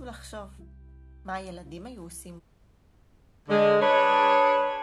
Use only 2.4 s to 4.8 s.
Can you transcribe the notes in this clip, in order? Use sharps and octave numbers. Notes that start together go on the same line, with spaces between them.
D3 G#3
D4 G#4 B4 C#5